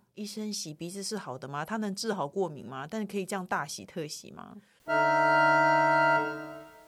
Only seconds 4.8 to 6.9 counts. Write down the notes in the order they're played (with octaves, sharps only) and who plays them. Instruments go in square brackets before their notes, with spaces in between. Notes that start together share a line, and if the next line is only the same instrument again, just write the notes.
[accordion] D3 D#4 E5 F6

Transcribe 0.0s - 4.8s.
医生洗鼻子是好的吗？它能治好过敏吗？但是可以这样大喜特喜吗？